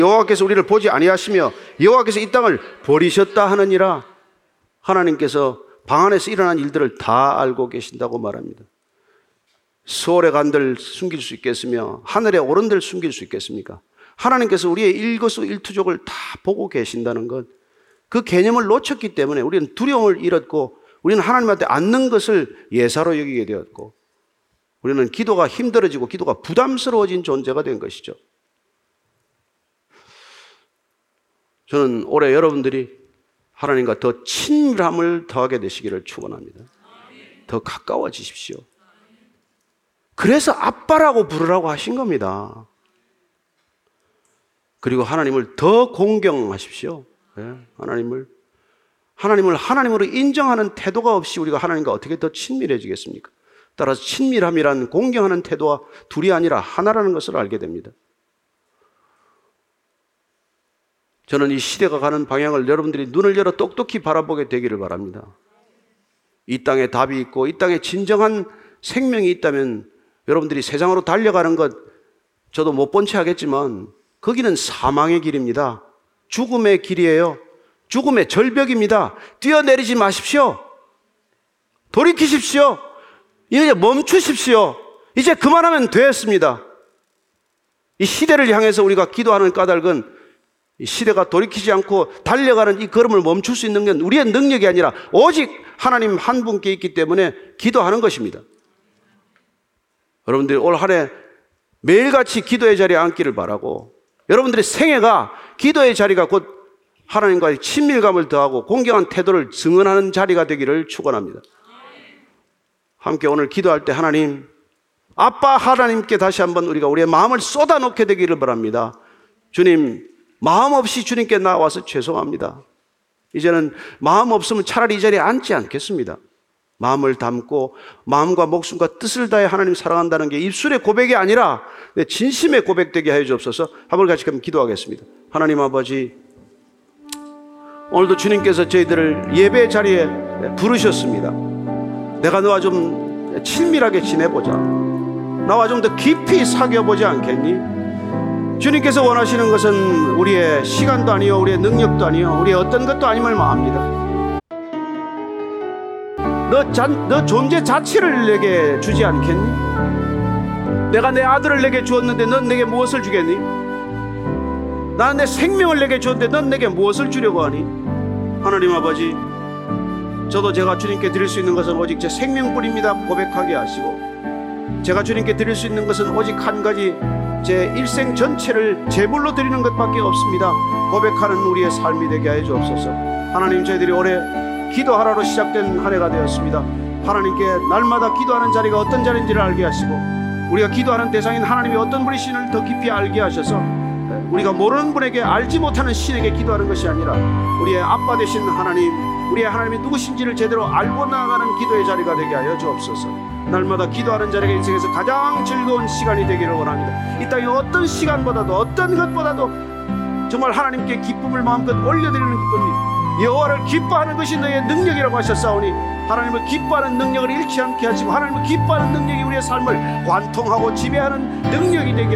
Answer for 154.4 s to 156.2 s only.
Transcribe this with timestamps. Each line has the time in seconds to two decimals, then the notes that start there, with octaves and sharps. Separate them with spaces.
154.51 E4
154.73 D#4
154.94 D#4
155.17 G#4
155.39 G#4
155.61 F#4